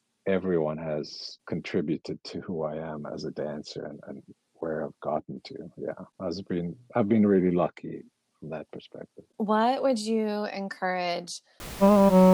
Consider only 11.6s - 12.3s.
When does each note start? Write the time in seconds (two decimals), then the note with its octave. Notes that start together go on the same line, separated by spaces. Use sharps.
11.81 G3
11.89 G#3
11.96 G3
12.10 F#3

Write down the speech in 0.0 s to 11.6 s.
everyone has contributed to who I am as a dancer and, and where I've gotten to. Yeah, I've been I've been really lucky from that perspective. What would you encourage